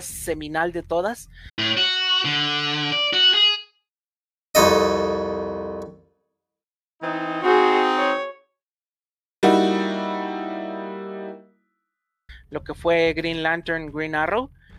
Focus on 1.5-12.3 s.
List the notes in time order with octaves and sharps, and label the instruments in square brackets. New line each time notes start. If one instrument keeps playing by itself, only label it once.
[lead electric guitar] A2
F#4
D3
D5
F#4
G#4
[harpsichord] C2 F2 A4 D#5
[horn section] E3 C4 D#4
[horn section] C4 D#4 [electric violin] F#4 G#4
[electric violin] C#5
[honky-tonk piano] G3 A#3 D#4 E4 F#4